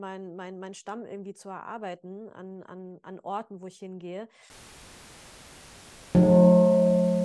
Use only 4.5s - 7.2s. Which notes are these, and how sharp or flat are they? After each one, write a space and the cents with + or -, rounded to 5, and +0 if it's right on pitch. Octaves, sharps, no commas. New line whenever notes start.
F3 +45 A3 -35 D#4 +0